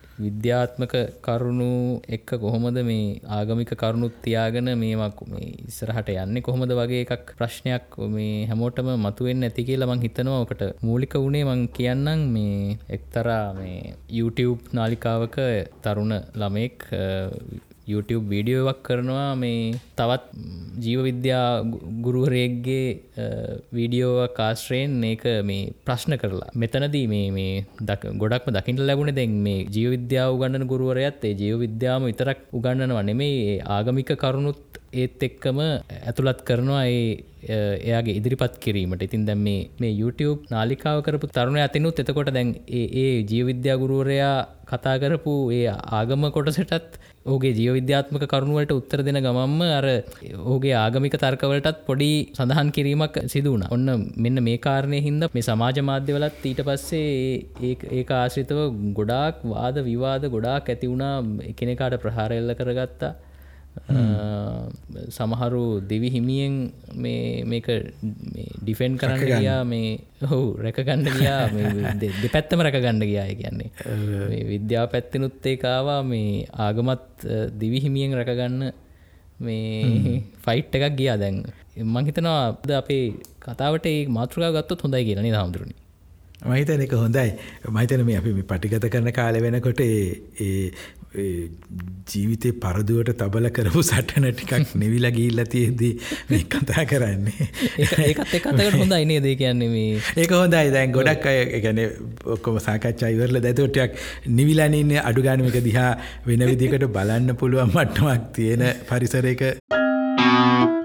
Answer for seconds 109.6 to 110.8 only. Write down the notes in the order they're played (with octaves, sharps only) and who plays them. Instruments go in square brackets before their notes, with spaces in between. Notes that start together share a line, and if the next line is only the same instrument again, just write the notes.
[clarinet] C4 [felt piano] D#5 F6 G#6
[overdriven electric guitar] B2
[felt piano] E4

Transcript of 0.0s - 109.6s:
විද්‍යාත්මක කරුණු එක්ක කොහොමද මේ ආගමික කරුණුත් තියාගෙන මේමක් මේ ඉස්සරහට යන්නේ කොහොමද වගේ එකක් ප්‍රශ්නයක් මේ හැමෝටම මතුවෙන් ඇති කියලා මං හිතනවා. ඔකට මූලික වුණේ මං කියන්නම් මේ එක්තරා මේ YouTube නාලිකාවක තරුණ ළමෙක් YouTube වීඩියෝවක් කරනවා මේ තවත් ජීව විද්‍යා ගුරුවරයෙක්ගේ වීඩියෝව කාශ්‍රයෙන් ඒක මේ ප්‍රශ්න කරලා. මෙතනදී මේ මේ ගොඩක්ම දකිට ලැබුණ දැන් මේ ජීව විද්‍යාව උගන්නන ගුරුවරයත් ඒ ජීව විද්‍යාම විතරක් උගන්නනවා නෙමේ ආගමික කරුණුත් ඒත් එක්කම ඇතුළත් කරනවා ඒ එයාගේ ඉදිරිපත් කිරීමට. ඉතින් දැම් මේ මේ YouTube නාලිකාව කරපු තරුණ අතිනුත් එතකොට දැන් ඒ ජීවවිද්‍යා ගුරුවරයා කතා කරපු ඒ ආගම කොටසටත් ඕගේ ජීවවිද්‍යාත්මක කරුණුවලට උත්තර දෙන ගමම්ම අර ඕගේ ආගමික තර්කවලටත් පොඩි සඳහන් කිරීමක් සිදුවන ඔන්න මෙන්න මේ කාරණය හින්ද මේ සමාජ මාධ්‍යවලත් ඊට පස්සේ ඒ ආශ්‍රිතව ගොඩාක් වාද විවාද ගොඩාක් ඇති වුණා. එකනෙකාට ප්‍රහාරෙල්ල කරගත්තා. සමහරු දෙවි හිමියෙන් මේක ඩිෆෙන්් කරන්න ගියා මේ හෝ රැකගණ්ඩ ගියා දෙපැත්තම රැකගණ්ඩ ගියාය කියන්නේ. විද්‍යා පැත්තිනුත් ඒකාවා මේ ආගමත් දිවි හිමියෙන් රැකගන්න මේ ෆයිට් එකක් ගියා දැන්. මංහිතනවා අද අපේ කතාවට ඒ මාතෘකා ගත්තොත් හොඳයි කියලනි හාමුදුරනි මහිතන එක හොඳයි. මහිතන මේ අපි පටිගත කරන කාල වෙනකොට ඒ ජීවිතය පරදුවට තබල කරපු සටන ටිකක් නිවිලා ගිල්ල තියෙදී මේ කතා කරන්නේ. ඒකත් එකතකට හොඳ අයිනේ දේ කියන්නේ මේ ඒක හොඳයි. දැන් ගොඩක් අය ගැන ඔක්කොම සාකච්ඡා ඉවරලා දැතොටයක් නිවිලානින්න අඩුගානමික දිහා වෙන විදිකට බලන්න පුළුවන් මට්ටමක් තියෙන පරිසරයක